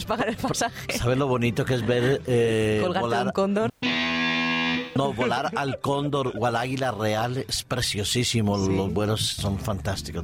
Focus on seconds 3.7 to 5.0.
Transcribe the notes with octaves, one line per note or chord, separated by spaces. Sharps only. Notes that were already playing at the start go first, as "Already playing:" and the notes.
B3 E4